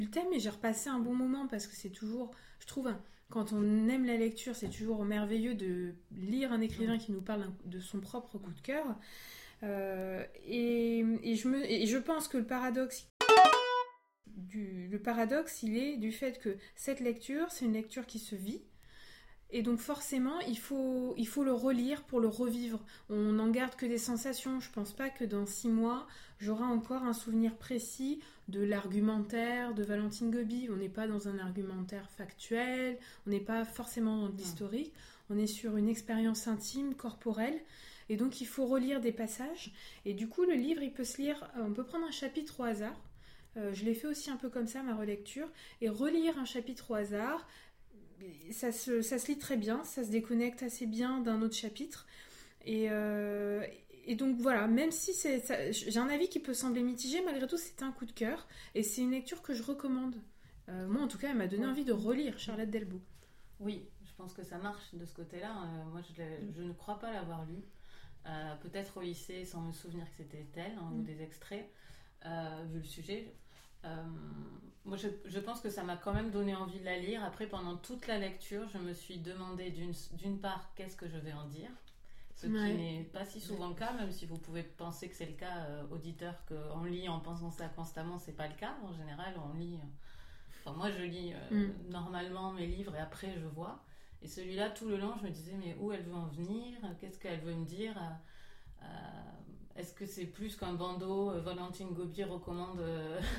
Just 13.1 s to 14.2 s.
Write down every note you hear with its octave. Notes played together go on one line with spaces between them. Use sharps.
B4
A4
F#4
D#5
B4